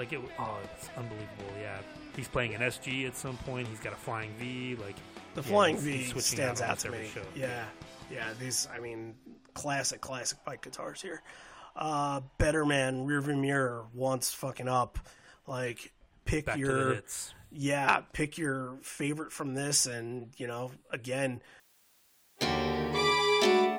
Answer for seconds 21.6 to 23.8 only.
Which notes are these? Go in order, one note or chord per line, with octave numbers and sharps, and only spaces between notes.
D#2 D3 A#3 F#4 G4
G#4 B5 D6
G#3 A3 D4 F#4 F#5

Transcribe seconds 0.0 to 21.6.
Like it. Oh, it's unbelievable. Yeah, he's playing an SG at some point. He's got a flying V. Like The yeah, flying V stands out out to me. show. Yeah, yeah. These, I mean, classic, classic bike guitars here. Uh, Better Man, Rearview Mirror, once fucking up. Like, pick back your hits. Yeah, pick your favorite from this, and you know, again,